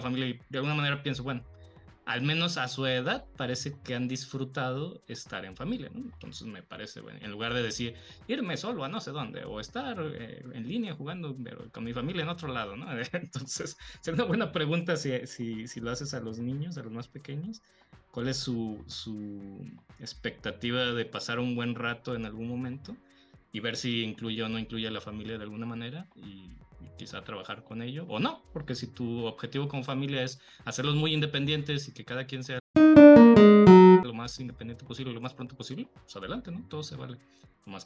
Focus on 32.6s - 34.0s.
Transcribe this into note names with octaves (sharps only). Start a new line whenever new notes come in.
D#4
D4
A#3
G#3
F#3